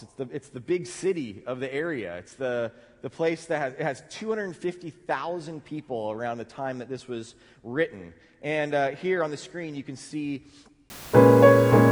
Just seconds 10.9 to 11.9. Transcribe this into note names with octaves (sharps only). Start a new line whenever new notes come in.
A#2 G#3 C#4 B4
C#5
A#2 G#3 C#4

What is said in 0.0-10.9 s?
It's the, it's the big city of the area. It's the, the place that has, it has 250,000 people around the time that this was written. And uh, here on the screen, you can see